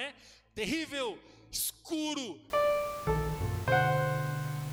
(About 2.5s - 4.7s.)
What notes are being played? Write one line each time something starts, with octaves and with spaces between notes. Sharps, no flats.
D5
A#1 D#3 A4
F#2 A#2
B2 D3 C5 F#5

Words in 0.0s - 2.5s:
é terrível, escuro,